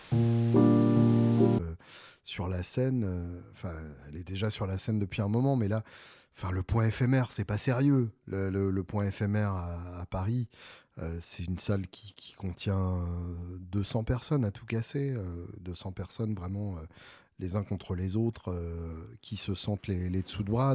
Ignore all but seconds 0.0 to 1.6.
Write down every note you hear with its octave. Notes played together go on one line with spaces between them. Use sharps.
A#2
G3 A#3 D4 F4
A#2
G3 A#3 D4 F4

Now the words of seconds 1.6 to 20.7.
euh, sur la scène. Enfin, elle est déjà sur la scène depuis un moment, mais là, enfin, le point éphémère, c'est pas sérieux. Le, le- le point éphémère à, à Paris, euh, c'est une salle qui, qui contient euh, 200 personnes à tout casser, euh, 200 personnes vraiment euh, les uns contre les autres, euh, qui se sentent les, les dessous de bras.